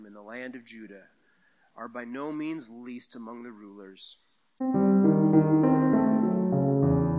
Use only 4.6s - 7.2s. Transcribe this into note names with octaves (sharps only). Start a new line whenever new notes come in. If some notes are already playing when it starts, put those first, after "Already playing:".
Already playing: C4
G3
D#3
D#3
C4
A3
F#3
C#3
E2